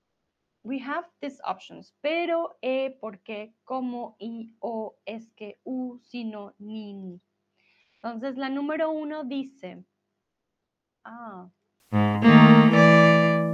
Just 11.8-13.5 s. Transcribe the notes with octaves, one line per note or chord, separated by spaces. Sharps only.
G#2
D#3 A3 A#3
E3 D5